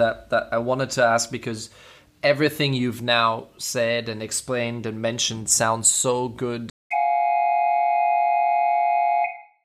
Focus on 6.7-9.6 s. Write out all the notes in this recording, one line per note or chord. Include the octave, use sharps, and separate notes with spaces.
F5 F#5 G#5